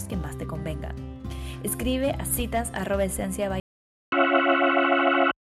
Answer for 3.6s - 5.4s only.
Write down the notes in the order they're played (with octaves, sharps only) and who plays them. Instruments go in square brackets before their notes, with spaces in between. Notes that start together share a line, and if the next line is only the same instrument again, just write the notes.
[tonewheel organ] C#4 F4 E5 F#5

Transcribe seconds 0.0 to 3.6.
que más te convengan. Escribe a citas